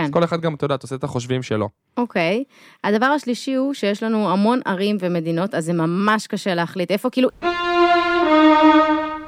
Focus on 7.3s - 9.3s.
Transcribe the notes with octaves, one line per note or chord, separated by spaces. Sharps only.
F4
D#4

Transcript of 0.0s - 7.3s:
אז כל אחד גם, אתה יודע, עושה את החושבים שלו. אוקיי. הדבר השלישי הוא שיש לנו המון ערים ומדינות, אז זה ממש קשה להחליט איפה, כאילו